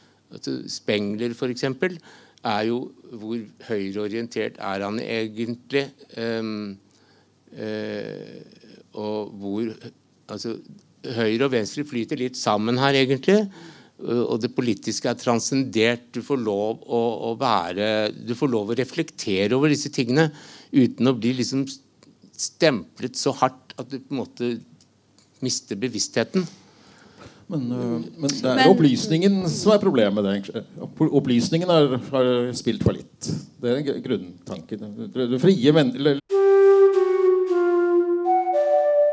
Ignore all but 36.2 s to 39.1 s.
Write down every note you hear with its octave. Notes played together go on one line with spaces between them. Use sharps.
G4
F#4
F4
F#5
D5